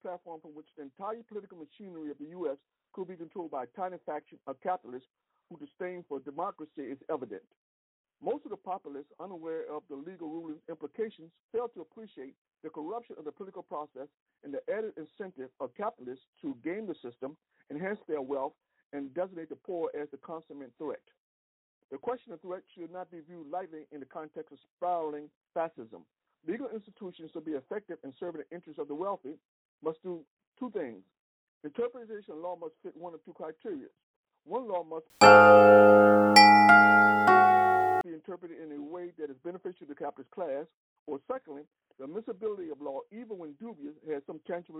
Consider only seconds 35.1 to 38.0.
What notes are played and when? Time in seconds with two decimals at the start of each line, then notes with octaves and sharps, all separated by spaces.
35.21 G#2 A4 F5 G#5
36.36 G#5 B6
36.69 F5
37.27 F#4